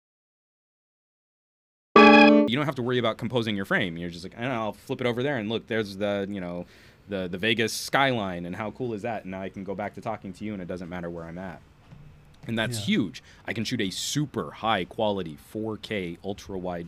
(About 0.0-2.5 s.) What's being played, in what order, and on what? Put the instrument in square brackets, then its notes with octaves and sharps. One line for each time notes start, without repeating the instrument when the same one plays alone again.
[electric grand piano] A3 [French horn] D4 [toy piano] G#4 [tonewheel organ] G#5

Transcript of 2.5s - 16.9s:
you don't have to worry about composing your frame. You're just like I don't know, I'll flip it over there and look there's the you know the the Vegas skyline and how cool is that? And now I can go back to talking to you and it doesn't matter where I'm at. And that's Yeah. huge. I can shoot a super high quality 4K ultra wide